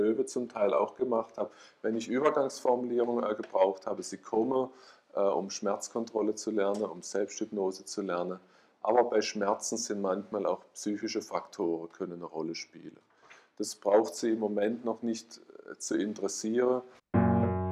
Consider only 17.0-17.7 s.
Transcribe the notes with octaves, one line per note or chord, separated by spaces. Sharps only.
F#2 A#2
F#2